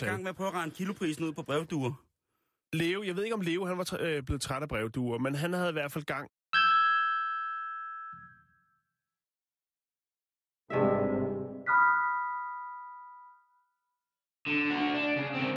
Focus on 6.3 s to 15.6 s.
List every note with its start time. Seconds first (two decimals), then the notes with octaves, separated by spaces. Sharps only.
6.53 E6 G6 G#6
10.70 G#1 G2 C3 G#3 E5
11.66 B5 D#6 F6 F#6 B6
14.48 D3
14.71 D3 F#4
14.94 D4
15.16 C#3
15.34 D#3 C4